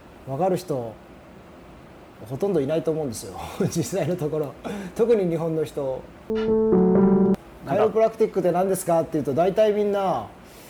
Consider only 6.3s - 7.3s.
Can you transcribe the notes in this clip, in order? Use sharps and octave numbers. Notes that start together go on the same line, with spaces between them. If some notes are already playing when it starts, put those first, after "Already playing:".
Already playing: A3
A3
F#3
G3